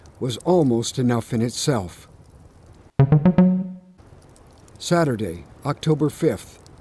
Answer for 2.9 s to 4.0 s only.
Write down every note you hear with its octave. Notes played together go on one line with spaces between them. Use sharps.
C#3
D#3
F#3
F#3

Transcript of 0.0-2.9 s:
was almost enough in itself.